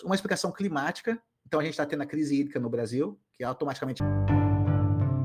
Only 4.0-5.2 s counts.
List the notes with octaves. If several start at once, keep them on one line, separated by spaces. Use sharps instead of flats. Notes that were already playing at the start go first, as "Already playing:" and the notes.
Already playing: G1 G2 D3
A1 G2 D3 D4
A1 G2 D3
C3